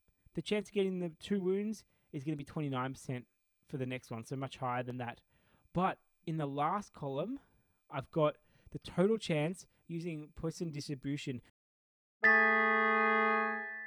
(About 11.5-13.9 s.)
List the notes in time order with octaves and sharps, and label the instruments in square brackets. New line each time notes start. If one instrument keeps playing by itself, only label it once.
[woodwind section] A3 G#4 [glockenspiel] A6 B6